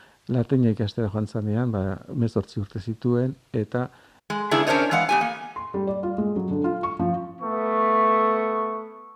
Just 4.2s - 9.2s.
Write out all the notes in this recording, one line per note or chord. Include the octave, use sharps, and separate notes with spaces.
G#3
C#3 B3 D4 E4 G#4
C#4 D4 A#4 C5 C#5 D#5
E3 G#3 F5 F#5
B3 G4 G#5
A#3
C6
G3
D5
F4
G#3
F#3
D3
F4
C#6
F3
A3 B3 C#6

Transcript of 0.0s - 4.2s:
lateina ikastera joan zanean, ba, mezortzi urte zituen, eta